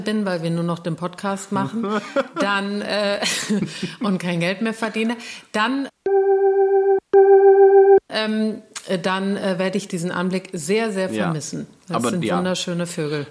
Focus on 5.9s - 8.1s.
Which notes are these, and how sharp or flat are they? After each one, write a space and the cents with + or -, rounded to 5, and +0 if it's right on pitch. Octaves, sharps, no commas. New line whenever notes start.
G4 -5
G4 +0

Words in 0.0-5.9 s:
bin, weil wir nur noch den Podcast machen, dann äh, und kein Geld mehr verdiene, dann